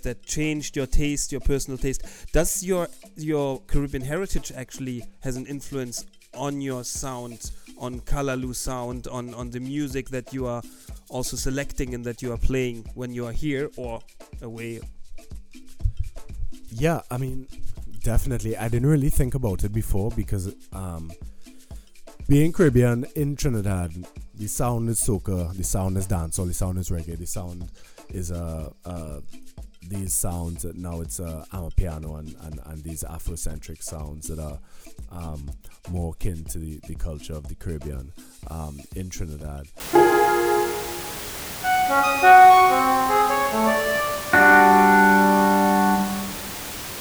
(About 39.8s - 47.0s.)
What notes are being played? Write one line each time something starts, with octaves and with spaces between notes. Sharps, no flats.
F4 G#4 A#4
F#5
C#4
D#6
F#4
C#6
C4
G#4
C#5
A3
D5
G3 D4 F#4